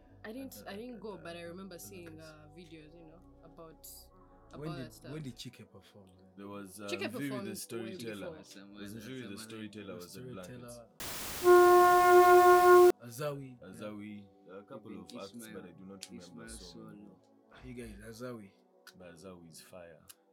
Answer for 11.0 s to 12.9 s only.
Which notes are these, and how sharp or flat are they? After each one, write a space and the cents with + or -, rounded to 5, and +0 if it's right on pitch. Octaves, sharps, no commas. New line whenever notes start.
F4 +40